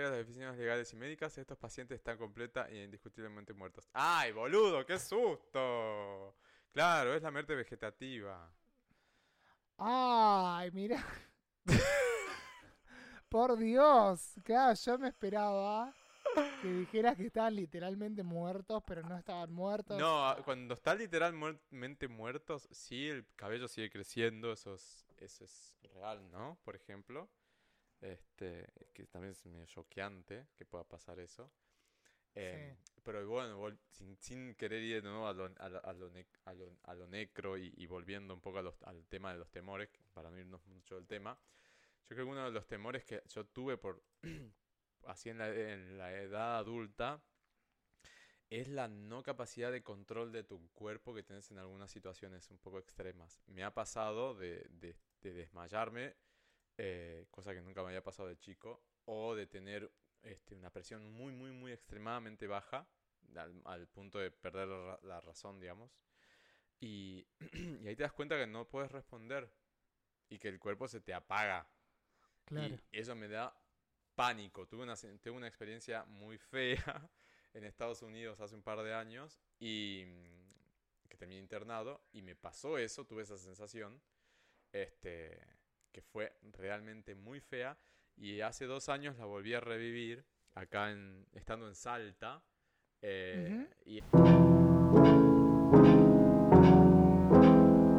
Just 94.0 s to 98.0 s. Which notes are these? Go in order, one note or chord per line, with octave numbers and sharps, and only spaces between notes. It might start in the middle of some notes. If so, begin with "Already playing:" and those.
F2 C3 E3
C#3 E3 A3 C#4 E4
C#3 E3 G#3 C4 D#4
E2 C#3 F#3
E3 G#3 C4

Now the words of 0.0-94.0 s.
de las oficinas legales y médicas, estos pacientes están completa e indiscutiblemente muertos. ¡Ay, boludo! ¡Qué susto! Claro, es la muerte vegetativa. Ay, mira. Por Dios. Claro, yo me esperaba que dijeras que estaban literalmente muertos, pero no estaban muertos. No, a- cuando están literalmente muertos, sí, el cabello sigue creciendo, eso es, eso es real, ¿no? Por ejemplo. Este, que también es medio choqueante que pueda pasar eso. Eh, Pero bueno, sin, sin querer ir de nuevo a lo, a lo, a lo ne- a lo- a lo necro y, y volviendo un poco a los- al tema de los temores, para no irnos mucho del tema, yo creo que uno de los temores que yo tuve por así en la, en la edad adulta es la no capacidad de control de tu cuerpo que tienes en algunas situaciones un poco extremas. Me ha pasado de, de- de desmayarme, eh, cosa que nunca me había pasado de chico, o de tener este, una presión muy, muy, muy extremadamente baja, al, al punto de perder la, la razón, digamos. Y, y ahí te das cuenta que no puedes responder y que el cuerpo se te apaga. Claro. Y eso me da pánico. Tuve una, tuve una experiencia muy fea en Estados Unidos hace un par de años y mm, que terminé internado y me pasó eso, tuve esa sensación, este, que fue realmente muy fea y hace dos años la volví a revivir acá en, estando en Salta. eh, y,